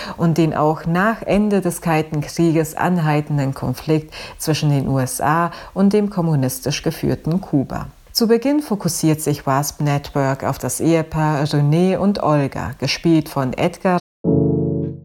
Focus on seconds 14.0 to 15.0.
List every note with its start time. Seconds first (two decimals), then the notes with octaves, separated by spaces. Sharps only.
14.24 F#2 C#3 E3 A3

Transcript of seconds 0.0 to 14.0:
und den auch nach Ende des Kalten Krieges anhaltenden Konflikt zwischen den USA und dem kommunistisch geführten Kuba. Zu Beginn fokussiert sich Wasp Network auf das Ehepaar René und Olga, gespielt von Edgar